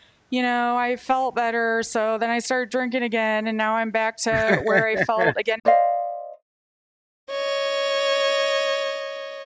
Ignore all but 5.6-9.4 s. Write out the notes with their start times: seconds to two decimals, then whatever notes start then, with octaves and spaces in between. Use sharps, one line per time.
5.65 C5 D5 D#5 F5
7.31 C#5 D#5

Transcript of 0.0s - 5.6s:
you know, I felt better, so then I started drinking again, and now I'm back to where I felt again.